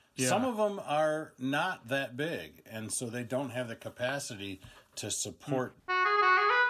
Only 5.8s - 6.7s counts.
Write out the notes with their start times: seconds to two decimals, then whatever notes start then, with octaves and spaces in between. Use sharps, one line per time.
5.89 F#4
6.05 G#4
6.17 G#4
6.22 F#4
6.38 G#4
6.50 B4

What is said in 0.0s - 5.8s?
Yeah. Some of them are not that big, and so they don't have the capacity to support Hmm.